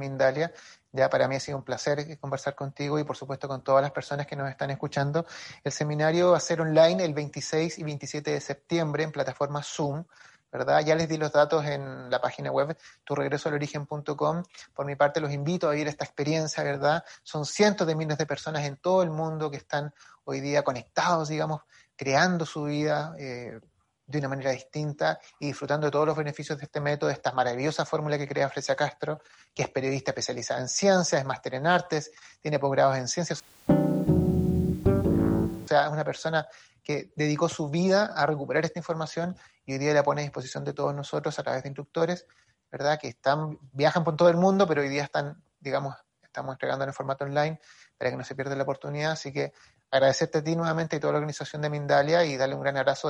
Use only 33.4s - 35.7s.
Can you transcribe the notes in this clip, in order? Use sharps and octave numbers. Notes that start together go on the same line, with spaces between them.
D#3 F#3 C4 D4
F1 E2 D#3 F#3
A#1 G2 B2 G3
A1 F#2 A2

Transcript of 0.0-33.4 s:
Mindalia. Ya para mí ha sido un placer conversar contigo y por supuesto con todas las personas que nos están escuchando. El seminario va a ser online el 26 y 27 de septiembre en plataforma Zoom. ¿verdad? Ya les di los datos en la página web turegresoalorigen.com. Por mi parte los invito a vivir esta experiencia, ¿verdad? Son cientos de miles de personas en todo el mundo que están hoy día conectados, digamos, creando su vida, eh, de una manera distinta y disfrutando de todos los beneficios de este método, de esta maravillosa fórmula que crea Frecia Castro, que es periodista especializada en ciencias, es máster en artes, tiene posgrados en ciencias, o